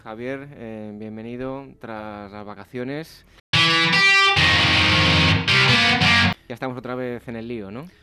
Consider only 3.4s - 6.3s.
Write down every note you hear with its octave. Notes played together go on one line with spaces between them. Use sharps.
E3
G4
F2 D#3
C3 G3
A#3 B3
F#2 A#3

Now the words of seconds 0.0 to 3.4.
Javier, eh, bienvenido tras las vacaciones.